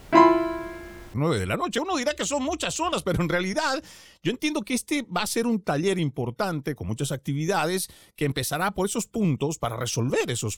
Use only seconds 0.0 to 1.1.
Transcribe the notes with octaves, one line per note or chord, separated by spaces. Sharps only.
E4 F4 B5 C6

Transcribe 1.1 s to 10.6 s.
9 de la noche. Uno dirá que son muchas horas, pero en realidad yo entiendo que este va a ser un taller importante con muchas actividades que empezará por esos puntos para resolver esos